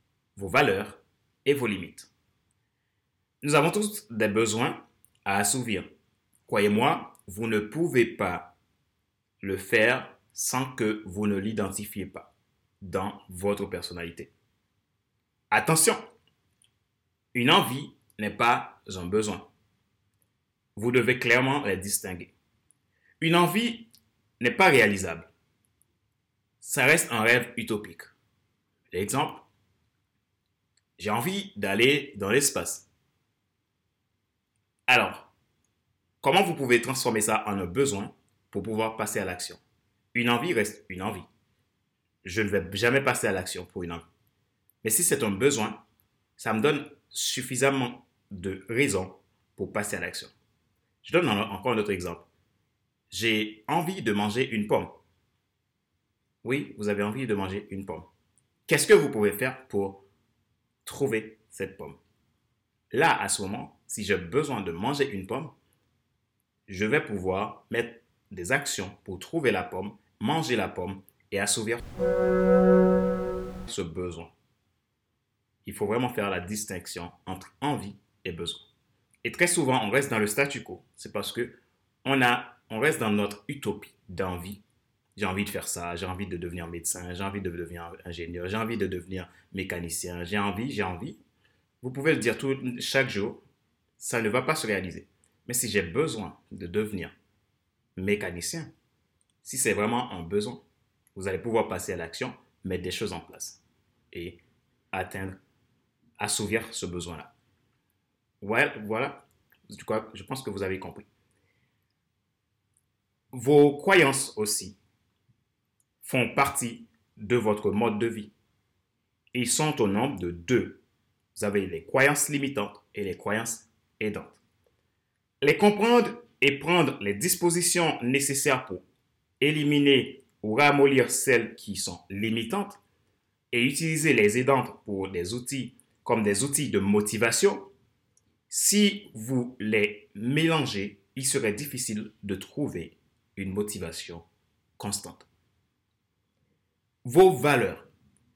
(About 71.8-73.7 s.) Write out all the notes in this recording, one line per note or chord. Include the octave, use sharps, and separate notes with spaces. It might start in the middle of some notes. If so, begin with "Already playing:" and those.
F#3 B4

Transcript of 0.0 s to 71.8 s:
vos valeurs et vos limites. Nous avons tous des besoins à assouvir. Croyez-moi, vous ne pouvez pas le faire sans que vous ne l'identifiez pas dans votre personnalité. Attention, une envie n'est pas un besoin. Vous devez clairement les distinguer. Une envie n'est pas réalisable. Ça reste un rêve utopique. Exemple, j'ai envie d'aller dans l'espace. Alors, comment vous pouvez transformer ça en un besoin pour pouvoir passer à l'action? Une envie reste une envie. Je ne vais jamais passer à l'action pour une envie. Mais si c'est un besoin, ça me donne suffisamment de raisons pour passer à l'action. Je donne encore un autre exemple. J'ai envie de manger une pomme. Oui, vous avez envie de manger une pomme. Qu'est-ce que vous pouvez faire pour trouver cette pomme? Là, à ce moment, si j'ai besoin de manger une pomme, je vais pouvoir mettre des actions pour trouver la pomme, manger la pomme et assouvir